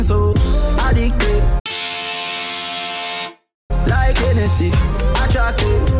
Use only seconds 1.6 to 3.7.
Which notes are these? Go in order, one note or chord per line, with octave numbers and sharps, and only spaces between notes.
F4 A4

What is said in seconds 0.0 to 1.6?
so addicted